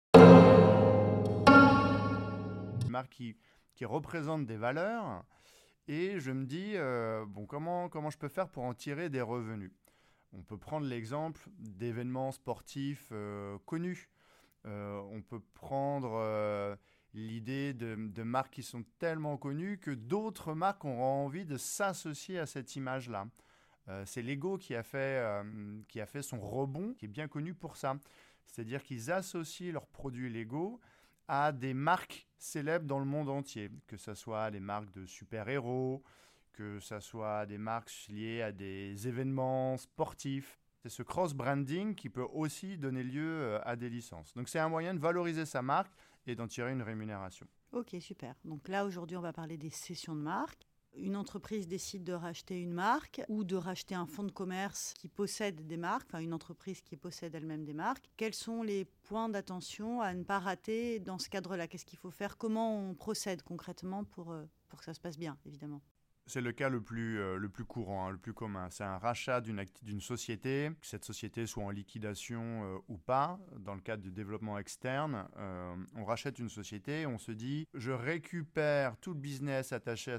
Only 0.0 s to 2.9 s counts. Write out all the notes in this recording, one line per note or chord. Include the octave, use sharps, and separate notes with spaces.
B1 F2 G#2 C4
C#4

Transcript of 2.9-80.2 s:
marque qui qui représentent des valeurs. Et je me dis, euh, bon, comment, comment je peux faire pour en tirer des revenus? On peut prendre l'exemple d'événements sportifs euh, connus. Euh, on peut prendre l'idée de, de, marques qui sont tellement connues que d'autres marques auront envie de s'associer à cette image-là. C'est Lego qui a, fait, qui a fait son rebond, qui est bien connu pour ça. C'est-à-dire qu'ils associent leurs produits Lego à des marques célèbres dans le monde entier, que ce soit des marques de super-héros, que ce soit des marques liées à des événements sportifs. C'est ce cross-branding qui peut aussi donner lieu euh, à des licences. Donc c'est un moyen de valoriser sa marque et d'en tirer une rémunération. Ok, super. Donc là, aujourd'hui, on va parler des sessions de marque une entreprise décide de racheter une marque ou de racheter un fonds de commerce qui possède des marques, enfin une entreprise qui possède elle-même des marques, quels sont les points d'attention à ne pas rater dans ce cadre-là? Qu'est-ce qu'il faut faire? Comment on procède concrètement pour, euh, pour que ça se passe bien, évidemment? C'est le cas le plus, euh, le plus courant, hein, le plus commun. C'est un rachat d'une société, que cette société soit en liquidation euh, ou pas, dans le cadre du développement externe. Euh, on rachète une société, on se dit, je récupère tout le business attaché à